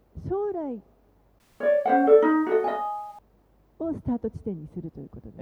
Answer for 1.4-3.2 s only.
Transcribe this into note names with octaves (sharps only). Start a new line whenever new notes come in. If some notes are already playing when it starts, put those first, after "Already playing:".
C#5 D5
C#4 C5 F#5
A4 D5
D#4
F#4 A4 D#5
D#5 G#5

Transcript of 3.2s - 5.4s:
をスタート地点にするということです。